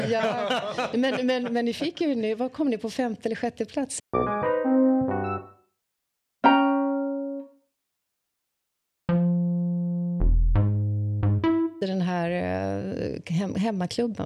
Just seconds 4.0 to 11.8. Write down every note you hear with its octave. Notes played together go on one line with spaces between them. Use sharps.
B1 D6
G#3 G#5
D#4 B4 C5 A#5
C4
G2 F#4
E6
C#4 G5 A#5
F3
E1
G#2
G#2
E4